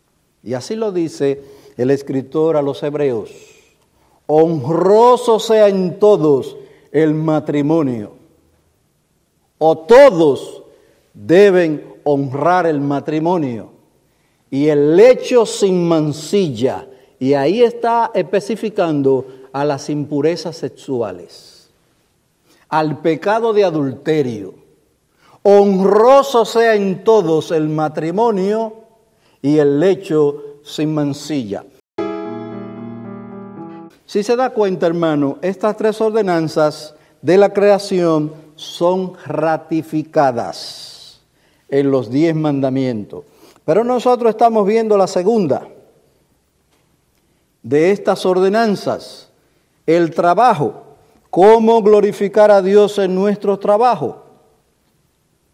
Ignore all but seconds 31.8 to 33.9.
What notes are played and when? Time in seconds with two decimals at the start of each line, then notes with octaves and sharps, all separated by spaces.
31.98 G3 E4 G#4
32.25 A#2
32.52 G3
32.77 A#2
33.04 G3
33.31 G3
33.57 E3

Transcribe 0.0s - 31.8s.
Y así lo dice el escritor a los hebreos. Honroso sea en todos el matrimonio. O todos deben honrar el matrimonio. Y el lecho sin mancilla. Y ahí está especificando a las impurezas sexuales, al pecado de adulterio. Honroso sea en todos el matrimonio y el lecho sin mancilla.